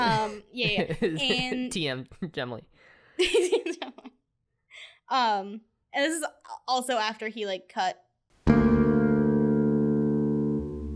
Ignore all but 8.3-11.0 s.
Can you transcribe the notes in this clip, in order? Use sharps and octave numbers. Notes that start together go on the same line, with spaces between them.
D2 A#3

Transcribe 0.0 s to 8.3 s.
um yeah yeah and- TM Gemily. um and this is also after he like cut